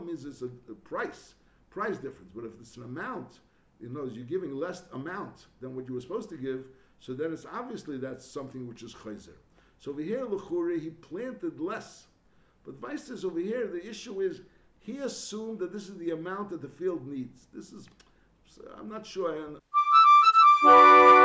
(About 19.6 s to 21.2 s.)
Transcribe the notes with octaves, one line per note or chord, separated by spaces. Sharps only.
D6
E6
D6
E6
E6
D6
D4 F#4 B4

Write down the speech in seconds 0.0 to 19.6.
means it's a, a, price, price difference. But if it's an amount, you know, you're giving less amount than what you were supposed to give, so then it's obviously that's something which is chayzer. So over here, lechura, he planted less. But says over here, the issue is he assumed that this is the amount that the field needs. This is I'm not sure.